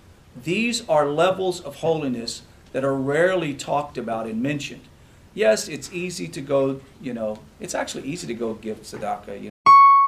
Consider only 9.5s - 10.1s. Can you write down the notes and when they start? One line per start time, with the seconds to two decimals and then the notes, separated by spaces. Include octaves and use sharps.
9.66 C#6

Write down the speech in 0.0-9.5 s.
These are levels of holiness that are rarely talked about and mentioned. Yes, it's easy to go, you know, it's actually easy to go give tzedakah, you